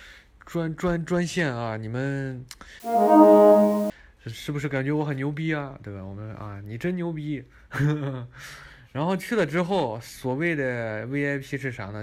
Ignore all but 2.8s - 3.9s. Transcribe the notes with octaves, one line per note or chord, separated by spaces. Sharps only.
A#3
G#3
D#4
G#3